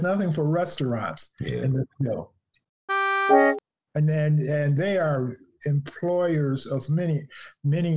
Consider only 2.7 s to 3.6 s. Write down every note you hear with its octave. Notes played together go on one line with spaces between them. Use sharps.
G4
C#4 G#4 D#5 G5